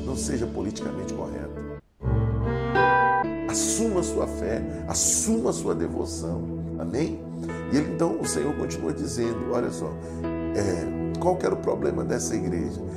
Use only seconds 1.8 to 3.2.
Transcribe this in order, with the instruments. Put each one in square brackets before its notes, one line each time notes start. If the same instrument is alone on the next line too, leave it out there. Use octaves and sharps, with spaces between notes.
[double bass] C2 A2
C3 A#3
[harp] G4 B4